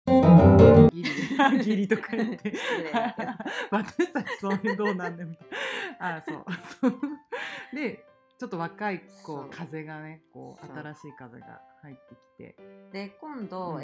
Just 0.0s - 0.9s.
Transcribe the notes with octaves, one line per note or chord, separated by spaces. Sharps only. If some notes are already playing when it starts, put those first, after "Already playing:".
C4
E3 F3 D#4
E2 G2 C3 G5
A#2 D3 D4 C5 D5
D#3 A#3